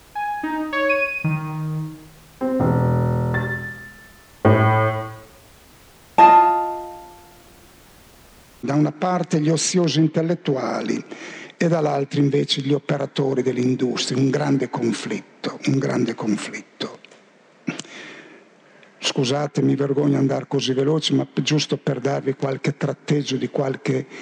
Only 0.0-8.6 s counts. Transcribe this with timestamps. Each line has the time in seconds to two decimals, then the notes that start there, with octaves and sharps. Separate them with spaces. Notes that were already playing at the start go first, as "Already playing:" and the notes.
0.15 G#5
0.43 D#4
0.73 C#5
0.89 D#7
1.24 D#3
2.41 C4
2.60 E1
3.34 A6
4.45 A2
6.18 F4 D#5 A5